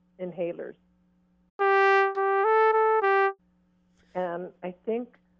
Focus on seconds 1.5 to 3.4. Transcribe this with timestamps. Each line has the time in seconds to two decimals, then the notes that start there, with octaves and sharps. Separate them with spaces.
1.61 G4
2.17 G4
2.44 A4
2.73 A4
3.02 G4